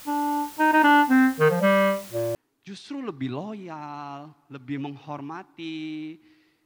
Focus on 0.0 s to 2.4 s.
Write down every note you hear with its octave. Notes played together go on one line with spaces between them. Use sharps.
D4
D#4
D#4
D4
C4
D#3
F3
G3
A#2